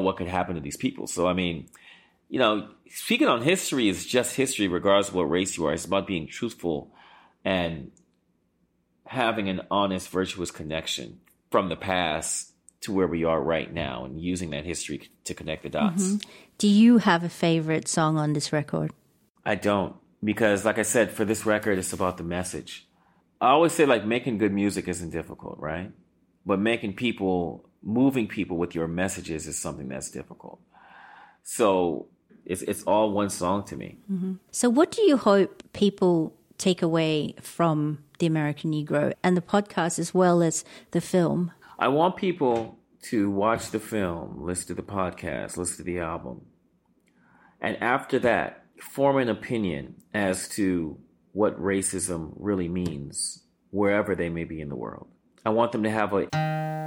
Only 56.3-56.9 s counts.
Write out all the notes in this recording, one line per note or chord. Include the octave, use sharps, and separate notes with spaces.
D#3